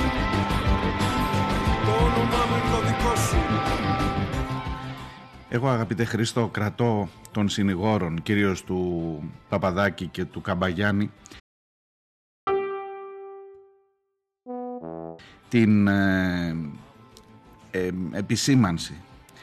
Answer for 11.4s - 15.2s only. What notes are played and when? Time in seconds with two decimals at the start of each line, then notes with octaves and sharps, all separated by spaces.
12.47 G4
14.47 B3
14.81 E2